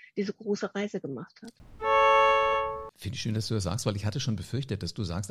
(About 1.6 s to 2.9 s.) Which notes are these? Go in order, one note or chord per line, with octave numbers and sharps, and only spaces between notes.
A4 C#5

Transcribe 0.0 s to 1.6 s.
diese große Reise gemacht hat.